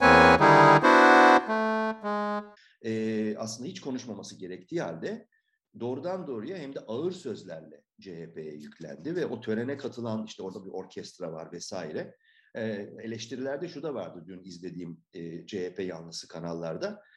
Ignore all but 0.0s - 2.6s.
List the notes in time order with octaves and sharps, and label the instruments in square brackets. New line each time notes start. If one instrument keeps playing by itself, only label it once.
[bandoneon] E2 A#3 C4 B4 C#5 G#5
D3 D#3 G3 D#4 E4 G#4
B3 D4 E4 F#4 C5
A3
G#3